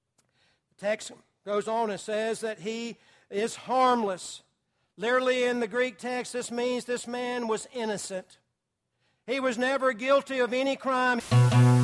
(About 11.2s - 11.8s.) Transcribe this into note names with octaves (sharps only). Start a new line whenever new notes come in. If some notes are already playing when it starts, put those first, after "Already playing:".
B2
B2